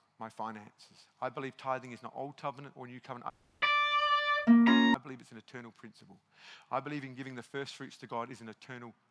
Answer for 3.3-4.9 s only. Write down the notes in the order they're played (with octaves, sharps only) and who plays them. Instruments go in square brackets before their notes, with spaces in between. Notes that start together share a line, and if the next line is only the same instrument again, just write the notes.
[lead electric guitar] D5
[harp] A#3
[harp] C#4 F4 [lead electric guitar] A#5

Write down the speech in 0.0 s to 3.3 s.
my finances. I believe tithing is not old covenant or new covenant.